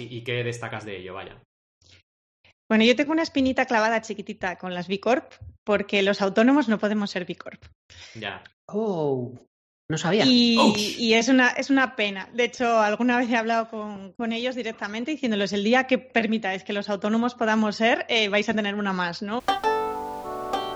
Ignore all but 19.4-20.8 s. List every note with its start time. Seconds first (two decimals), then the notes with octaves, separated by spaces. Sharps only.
19.48 G4
19.64 G3 B3 D4 A4
20.23 B2 A3 D4 F#4 A4
20.53 G4